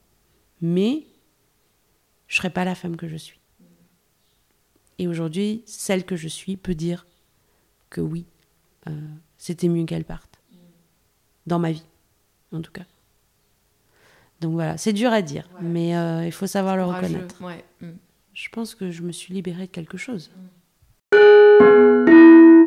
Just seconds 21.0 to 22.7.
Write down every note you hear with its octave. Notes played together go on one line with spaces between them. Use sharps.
G#4 F#6
B3
E4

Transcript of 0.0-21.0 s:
Mais je ne serai pas la femme que je suis. Et aujourd'hui, celle que je suis peut dire que oui, euh, c'était mieux qu'elle parte. Dans ma vie, en tout cas. Donc voilà, c'est dur à dire, Ouais. mais euh, il faut savoir le Courageux, reconnaître. Ouais. mm. Je pense que je me suis libérée de quelque chose.